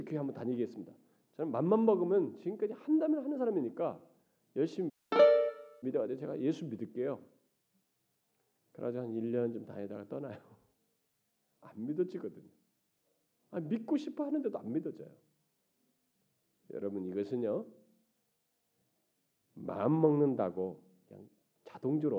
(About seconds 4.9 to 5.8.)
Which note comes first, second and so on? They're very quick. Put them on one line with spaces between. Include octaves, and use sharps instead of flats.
A4 A#4 D5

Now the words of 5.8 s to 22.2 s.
믿어가지고 제가 예수 믿을게요. 그러자 한 1년 좀 다니다가 떠나요. 안 믿어지거든요. 아, 믿고 싶어 하는데도 안 믿어져요. 여러분 이것은요 마음 먹는다고 그냥 자동적으로